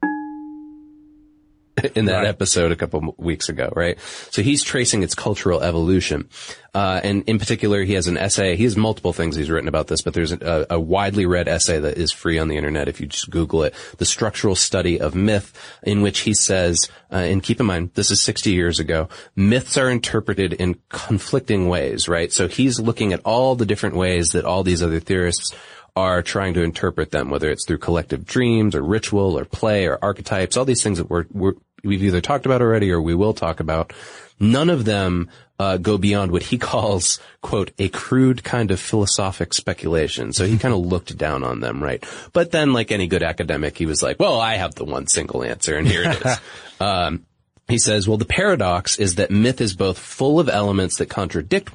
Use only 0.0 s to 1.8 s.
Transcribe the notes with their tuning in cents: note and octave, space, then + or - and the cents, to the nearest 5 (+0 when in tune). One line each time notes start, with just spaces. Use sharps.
D4 +45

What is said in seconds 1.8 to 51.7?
in that Right. episode a couple weeks ago, right? So he's tracing its cultural evolution, uh, and in particular, he has an essay. He has multiple things he's written about this, but there's a, a widely read essay that is free on the internet if you just Google it, "The Structural Study of Myth," in which he says, uh, and keep in mind this is 60 years ago, myths are interpreted in conflicting ways, right? So he's looking at all the different ways that all these other theorists are trying to interpret them, whether it's through collective dreams or ritual or play or archetypes, all these things that we're, we're we've either talked about already or we will talk about. None of them uh, go beyond what he calls, quote, a crude kind of philosophic speculation. So he kind of looked down on them, right? But then, like any good academic, he was like, well, I have the one single answer, and here it is. um, he says, well, the paradox is that myth is both full of elements that contradict